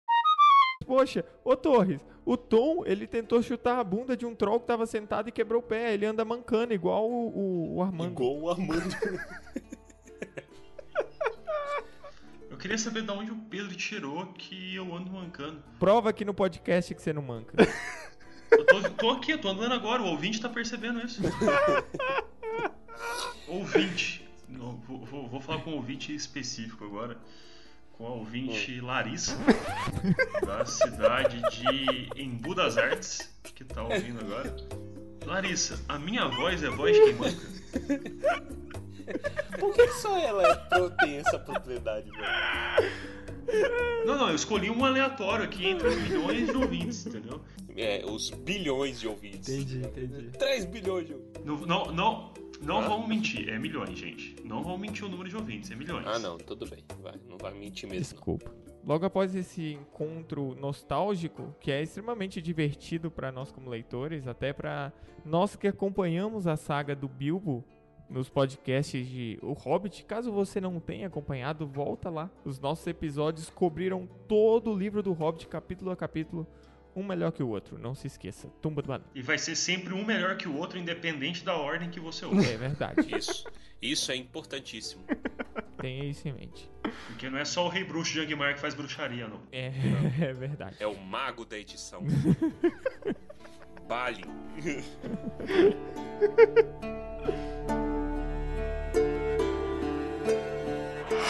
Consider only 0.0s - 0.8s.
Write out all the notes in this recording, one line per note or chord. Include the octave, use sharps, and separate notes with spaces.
A#5
D#6
D6
C#6
C6